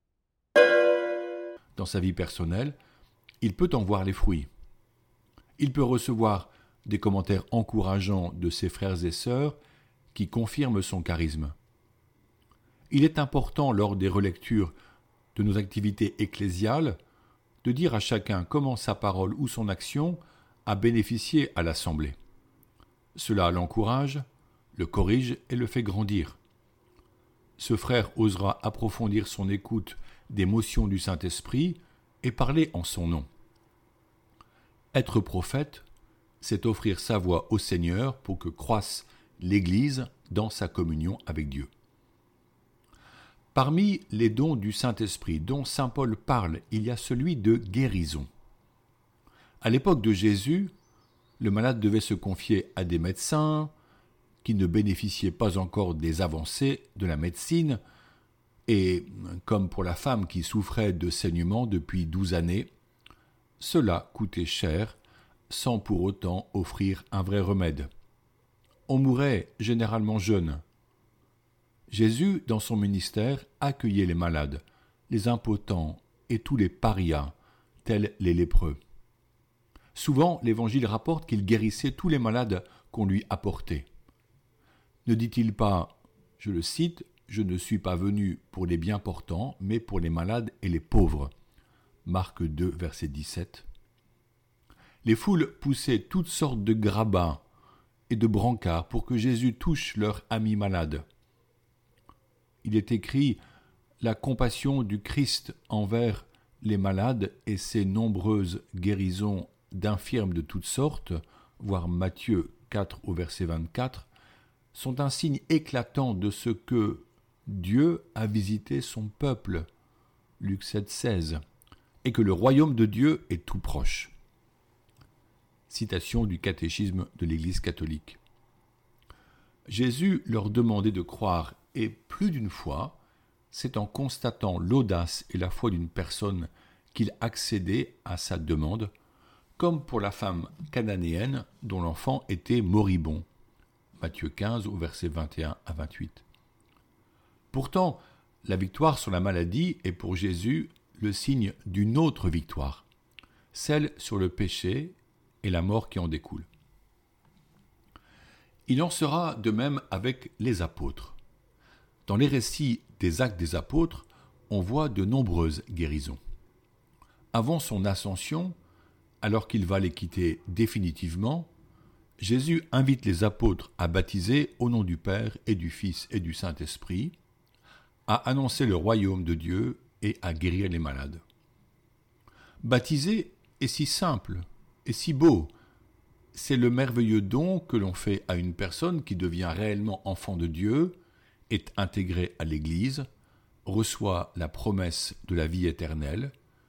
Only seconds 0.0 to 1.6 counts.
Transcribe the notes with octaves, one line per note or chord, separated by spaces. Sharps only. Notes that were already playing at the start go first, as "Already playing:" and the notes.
F4 B4 D5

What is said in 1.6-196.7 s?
dans sa vie personnelle, il peut en voir les fruits. Il peut recevoir des commentaires encourageants de ses frères et sœurs qui confirment son charisme. Il est important lors des relectures de nos activités ecclésiales de dire à chacun comment sa parole ou son action a bénéficié à l'Assemblée. Cela l'encourage, le corrige et le fait grandir. Ce frère osera approfondir son écoute des motions du Saint-Esprit et parler en son nom. Être prophète, c'est offrir sa voix au Seigneur pour que croisse l'Église dans sa communion avec Dieu. Parmi les dons du Saint-Esprit dont Saint Paul parle, il y a celui de guérison. À l'époque de Jésus, le malade devait se confier à des médecins qui ne bénéficiaient pas encore des avancées de la médecine, et comme pour la femme qui souffrait de saignement depuis douze années, cela coûtait cher sans pour autant offrir un vrai remède. On mourait généralement jeune, Jésus, dans son ministère, accueillait les malades, les impotents et tous les parias, tels les lépreux. Souvent, l'Évangile rapporte qu'il guérissait tous les malades qu'on lui apportait. Ne dit-il pas, je le cite, Je ne suis pas venu pour les bien portants, mais pour les malades et les pauvres. Marc 2, verset 17. Les foules poussaient toutes sortes de grabats et de brancards pour que Jésus touche leur ami malade il est écrit la compassion du Christ envers les malades et ses nombreuses guérisons d'infirmes de toutes sortes, voire Matthieu 4 au verset 24, sont un signe éclatant de ce que Dieu a visité son peuple, Luc 7, 16, et que le royaume de Dieu est tout proche. Citation du catéchisme de l'Église catholique. Jésus leur demandait de croire et plus d'une fois, c'est en constatant l'audace et la foi d'une personne qu'il accédait à sa demande, comme pour la femme cananéenne dont l'enfant était moribond. Matthieu 15 au verset 21 à 28. Pourtant, la victoire sur la maladie est pour Jésus le signe d'une autre victoire, celle sur le péché et la mort qui en découle. Il en sera de même avec les apôtres. Dans les récits des actes des apôtres, on voit de nombreuses guérisons. Avant son ascension, alors qu'il va les quitter définitivement, Jésus invite les apôtres à baptiser au nom du Père et du Fils et du Saint-Esprit, à annoncer le royaume de Dieu et à guérir les malades. Baptiser est si simple et si beau. C'est le merveilleux don que l'on fait à une personne qui devient réellement enfant de Dieu, est intégrée à l'Église, reçoit la promesse de la vie éternelle,